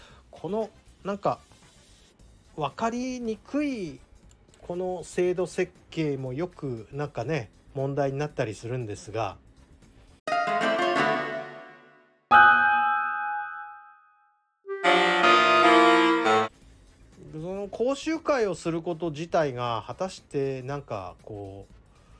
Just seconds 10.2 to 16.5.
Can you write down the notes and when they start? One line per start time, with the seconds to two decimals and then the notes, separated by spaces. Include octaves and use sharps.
10.27 D#5 F5
10.47 G#3 A3
10.61 A3 C4 E4 D5
10.78 F4 C#5
10.96 D3 A3 B3 F#4
12.31 G#5 D#6 E6 F#6 G6
14.67 G4
14.85 F3 F#3 D4
15.23 A#2 E3 F4 D#6
15.63 F3 A#3 E4
16.25 A2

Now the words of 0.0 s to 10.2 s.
このなんか分かりにくいこの制度設計もよくなんかね問題になったりするんですが